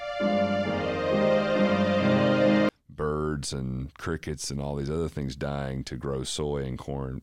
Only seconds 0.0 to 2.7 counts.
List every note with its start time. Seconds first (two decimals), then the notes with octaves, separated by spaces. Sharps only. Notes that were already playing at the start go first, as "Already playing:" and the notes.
Already playing: D5 F5
0.19 G2 F3 G#3 D4
0.65 F2 D#3 A#3 D#4 G#4 C5 D#5
1.10 D#3 G#3 D#4 G4 D5 F5
1.55 G2 F3 G#3
1.99 C3 D#3 G#3 D#4 G4
2.44 D#3 G#3 D#4 G#4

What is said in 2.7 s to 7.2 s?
birds and crickets and all these other things dying to grow soy and corn.